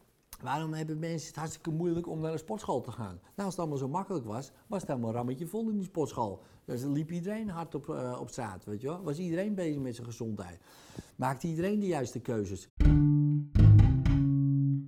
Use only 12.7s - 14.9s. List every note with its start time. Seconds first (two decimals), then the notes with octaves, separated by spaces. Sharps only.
12.80 D3 D4
13.55 G#2 D#3
13.79 E2 C3
14.06 C#3